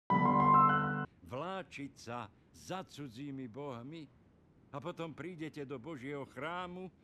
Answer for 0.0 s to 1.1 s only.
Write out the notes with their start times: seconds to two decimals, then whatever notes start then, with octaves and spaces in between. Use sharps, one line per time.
0.10 D3 G3 B3 B5
0.25 C6
0.40 C6
0.54 E6
0.69 F#6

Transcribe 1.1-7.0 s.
vláčiť sa za cudzími bohmi a potom prídete do Božieho chrámu,